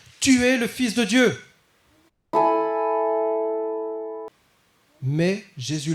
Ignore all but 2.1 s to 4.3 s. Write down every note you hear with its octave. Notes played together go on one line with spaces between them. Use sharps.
E4 A4 G#5